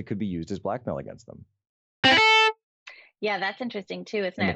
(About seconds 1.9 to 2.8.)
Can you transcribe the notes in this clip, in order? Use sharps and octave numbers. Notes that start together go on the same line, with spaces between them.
C4
E4
A4